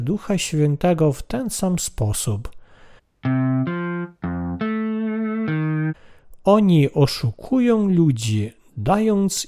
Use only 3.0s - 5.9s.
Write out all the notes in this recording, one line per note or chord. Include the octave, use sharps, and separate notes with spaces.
C3
F3
F2
A3
D#3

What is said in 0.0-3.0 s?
Ducha Świętego w ten sam sposób.